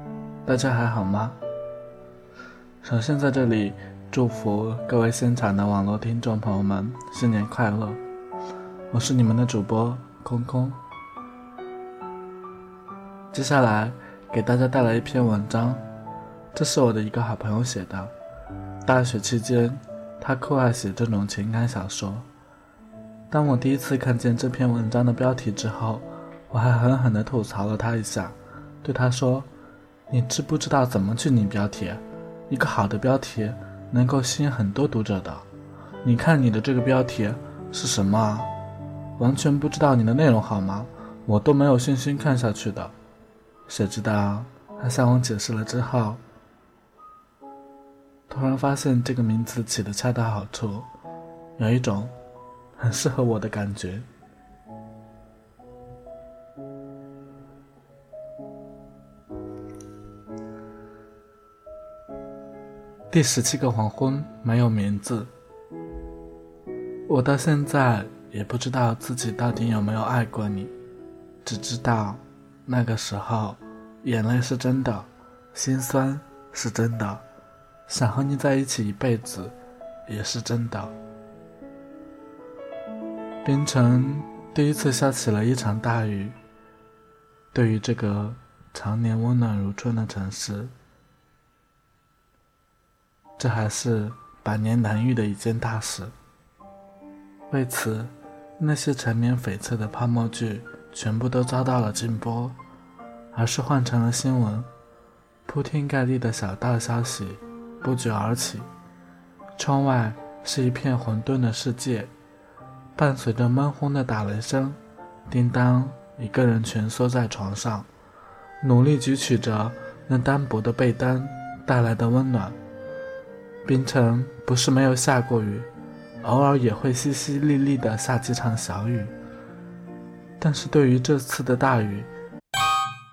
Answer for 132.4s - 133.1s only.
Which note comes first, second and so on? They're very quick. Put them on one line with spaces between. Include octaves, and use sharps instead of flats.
G5 C#6 D#6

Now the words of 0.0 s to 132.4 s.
大家还好吗？首先在这里祝福各位现场的网络听众朋友们新年快乐！我是你们的主播空空。接下来给大家带来一篇文章，这是我的一个好朋友写的。大学期间，他酷爱写这种情感小说。当我第一次看见这篇文章的标题之后，我还狠狠地吐槽了他一下。对他说：“你知不知道怎么去拟标题？一个好的标题能够吸引很多读者的。你看你的这个标题是什么？完全不知道你的内容好吗？我都没有信心看下去的。谁知道他向我解释了之后，突然发现这个名字起的恰到好处，有一种很适合我的感觉。”第十七个黄昏没有名字，我到现在也不知道自己到底有没有爱过你，只知道那个时候眼泪是真的，心酸是真的，想和你在一起一辈子也是真的。冰城第一次下起了一场大雨，对于这个常年温暖如春的城市。这还是百年难遇的一件大事。为此，那些缠绵悱恻的泡沫剧全部都遭到了禁播，而是换成了新闻。铺天盖地的小道消息不绝而起。窗外是一片混沌的世界，伴随着闷轰的打雷声，叮当一个人蜷缩在床上，努力汲取着那单薄的被单带来的温暖。冰城不是没有下过雨，偶尔也会淅淅沥沥的下几场小雨，但是对于这次的大雨，